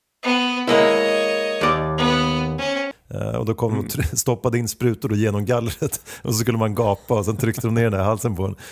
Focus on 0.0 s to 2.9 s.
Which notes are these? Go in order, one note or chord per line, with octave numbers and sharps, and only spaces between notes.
B3
G#3 A#3 E4 C#5 D#5
D#2 D5
B3
C#4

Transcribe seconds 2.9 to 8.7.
Eh, och då kom de och stoppade in sprutor då genom gallret. Och så skulle man gapa och sen tryckte de ner den här halsen på en.